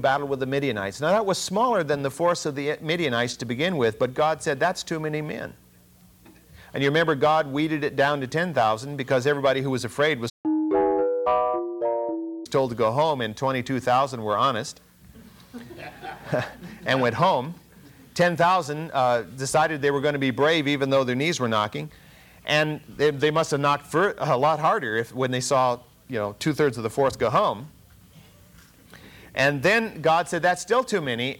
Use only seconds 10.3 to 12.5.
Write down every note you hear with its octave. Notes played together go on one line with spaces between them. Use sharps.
D#4
G4 B4 E5 G#5
B4
D#5 F#5 B5 D6
F4
A#4 D5 F5 A#5
E4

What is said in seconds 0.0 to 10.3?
battle with the Midianites. Now, that was smaller than the force of the Midianites to begin with, but God said, That's too many men. And you remember God weeded it down to 10,000 because everybody who was afraid was